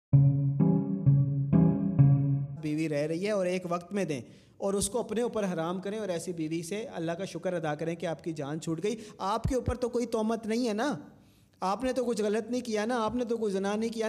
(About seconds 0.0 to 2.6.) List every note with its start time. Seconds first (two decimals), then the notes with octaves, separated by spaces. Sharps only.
0.13 C#3
0.60 E3 G3 C#4
1.06 C#3
1.53 E3 G3 C#4
1.99 C#3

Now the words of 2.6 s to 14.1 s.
بیوی رہ رہی ہے اور ایک وقت میں دیں اور اس کو اپنے اوپر حرام کریں اور ایسی بیوی سے اللہ کا شکر ادا کریں کہ آپ کی جان چھوٹ گئی۔ آپ کے اوپر تو کوئی تومت نہیں ہے نا۔ آپ نے تو کچھ غلط نہیں کیا نا، آپ نے تو کچھ زنا نہیں کیا